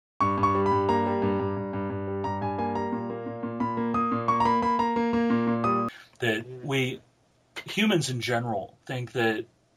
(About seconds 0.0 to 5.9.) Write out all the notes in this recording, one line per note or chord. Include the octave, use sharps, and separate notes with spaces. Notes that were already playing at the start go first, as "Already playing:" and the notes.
G2 C#6
G2
C#6
G3
B5
G2
A#3 A#5
G3
G2
G2
G2
G2
G2
G3
G2 A#5
G2 G#5
A#3 G#5
G3 A#5
A#2
A#3
A#2
A#2
A#2 B5
A#3
A#3 D#6
A#2
A#3 C#6
A#5
A#3 B5
A#3 B5
A#3 A#5
A#3
A#3
A#2
A#2
G3 D#6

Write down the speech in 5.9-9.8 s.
that mm-hmm. we humans in general think that